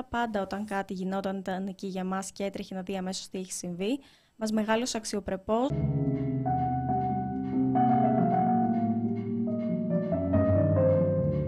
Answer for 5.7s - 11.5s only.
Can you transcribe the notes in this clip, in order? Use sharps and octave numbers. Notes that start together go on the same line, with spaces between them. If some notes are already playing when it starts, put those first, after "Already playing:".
Already playing: C#2 D#3 E5
C#2
C3
C3
E2 F#5
C3
G3 F#5
G3
C3
C3
A#2 F#5
F5
G#3
E5
F#3 F5
F#5
A#2
F5
A2
A2
G3
A#2
A3 D#5
F#3
F#3 D5
F#2 E5
G2 D#5
D#3 D5
F2 C5
F#3
D2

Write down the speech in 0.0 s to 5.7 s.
Πάντα όταν κάτι γινόταν ήταν εκεί για μας και έτρεχε να δει αμέσως τι έχει συμβεί. Μας μεγάλωσε αξιοπρεπώ.